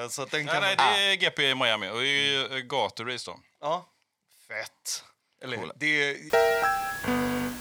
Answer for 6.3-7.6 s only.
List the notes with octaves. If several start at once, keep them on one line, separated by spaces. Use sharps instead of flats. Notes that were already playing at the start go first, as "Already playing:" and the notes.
A#4 E5 G5
G5 E6 G#6
G1 B3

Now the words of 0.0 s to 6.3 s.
eh, så att den Nej, kan... nej, det är GP i Miami och det är ju eh, gaturace då. Ja. Fett. Eller, Coola. det